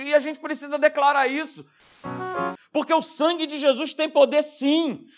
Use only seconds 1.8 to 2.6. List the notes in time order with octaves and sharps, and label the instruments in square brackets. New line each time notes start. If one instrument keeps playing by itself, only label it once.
[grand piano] B2 F#3 C#4
[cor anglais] F#4
[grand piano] F#3 C#4 G#4 C#5 [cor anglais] F4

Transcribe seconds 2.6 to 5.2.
Porque o sangue de Jesus tem poder sim.